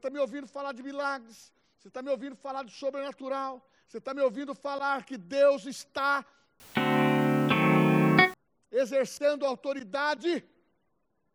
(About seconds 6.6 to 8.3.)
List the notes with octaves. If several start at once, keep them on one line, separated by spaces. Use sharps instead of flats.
D3 A3 C4 F#4
D#3 F#3 A3 C4
F#4